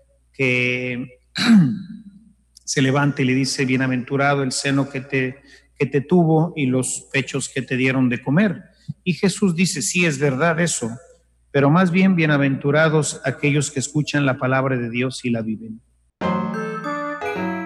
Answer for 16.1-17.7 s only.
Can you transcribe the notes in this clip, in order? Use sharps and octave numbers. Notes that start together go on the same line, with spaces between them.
E3 F#3 A3 C5 C6
A4 G6
D4 D#6
G#4 B4 F5 D7
F#3 E4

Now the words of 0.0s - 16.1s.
que se levanta y le dice, bienaventurado el seno que te, que te tuvo y los pechos que te dieron de comer. Y Jesús dice, sí, es verdad eso, pero más bien bienaventurados aquellos que escuchan la palabra de Dios y la viven.